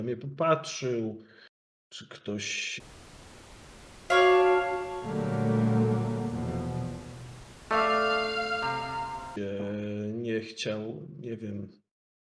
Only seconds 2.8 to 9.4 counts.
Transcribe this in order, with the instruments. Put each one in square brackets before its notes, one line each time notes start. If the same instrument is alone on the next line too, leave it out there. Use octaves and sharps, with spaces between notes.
[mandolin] D4 C#5 F5 [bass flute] F#4
[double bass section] A#2 D3 F#3 G3 A3 A#3
E2 B2 F3
[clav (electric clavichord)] A3 [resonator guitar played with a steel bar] D5 E5 [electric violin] F5 F6
[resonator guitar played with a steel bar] C3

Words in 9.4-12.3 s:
e, nie chciał, nie wiem,